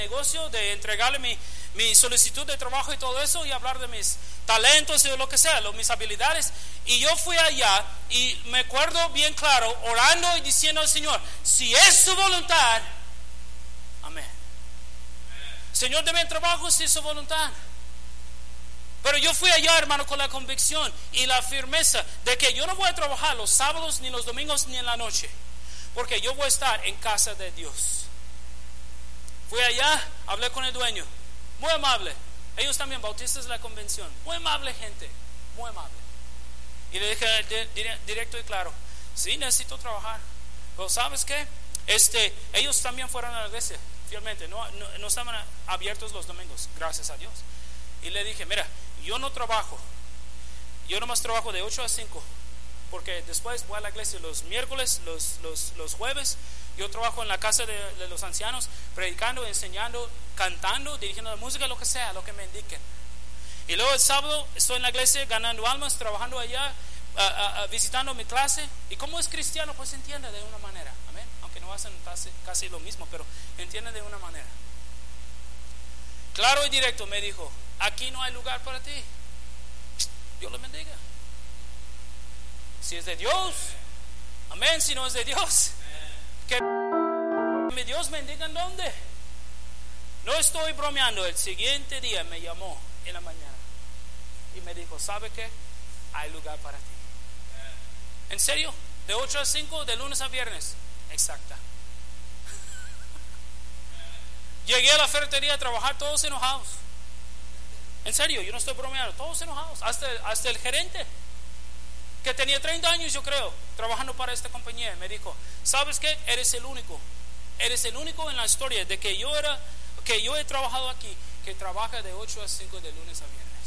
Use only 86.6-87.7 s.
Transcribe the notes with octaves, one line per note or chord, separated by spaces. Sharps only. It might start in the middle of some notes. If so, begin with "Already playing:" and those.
Already playing: A#3 G4
E4
G4
A#3 A#4
C#5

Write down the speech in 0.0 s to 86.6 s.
negocio, de entregarle mi, mi solicitud de trabajo y todo eso y hablar de mis talentos y lo que sea, mis habilidades. Y yo fui allá y me acuerdo bien claro, orando y diciendo al Señor, si es su voluntad. Señor, deme trabajo si es su voluntad. Pero yo fui allá, hermano, con la convicción y la firmeza de que yo no voy a trabajar los sábados, ni los domingos, ni en la noche. Porque yo voy a estar en casa de Dios. Fui allá, hablé con el dueño. Muy amable. Ellos también, bautistas de la convención. Muy amable gente. Muy amable. Y le dije directo y claro, sí, necesito trabajar. Pero ¿sabes qué? Este, ellos también fueron a la iglesia, fielmente. No, no, estaban abiertos los domingos, gracias a Dios. Y le dije, mira, yo no trabajo. yo nomás trabajo de 8 a 5, porque después voy a la iglesia los miércoles, los, los, los jueves, yo trabajo en la casa de, los ancianos, predicando, enseñando, cantando, dirigiendo la música, lo que sea, lo que me indiquen. Y luego el sábado estoy en la iglesia ganando almas, trabajando allá, visitando mi clase. Y como es cristiano, pues entiende de una manera. Amén. Aunque no hacen casi, lo mismo, pero entiende de una manera. Claro y directo me dijo, aquí no hay lugar para ti. Dios lo bendiga. Si es de Dios, amén. Si no es de Dios, que